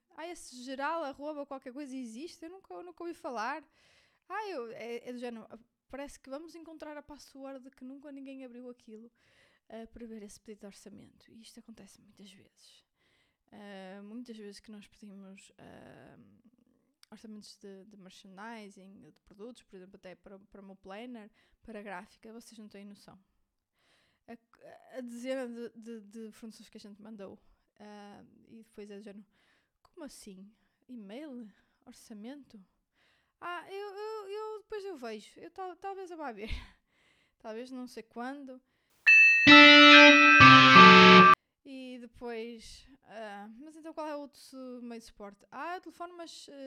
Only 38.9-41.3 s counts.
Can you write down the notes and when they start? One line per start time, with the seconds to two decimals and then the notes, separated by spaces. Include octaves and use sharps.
39.07 A6 A#6 E7
39.48 D4 E6 B6
39.92 G6 A6 D#7
40.41 C3 D6
40.75 F#3 A4 D6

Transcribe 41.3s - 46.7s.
E depois. Uh, mas então qual é o outro meio de suporte? Ah, o telefone, mas uh,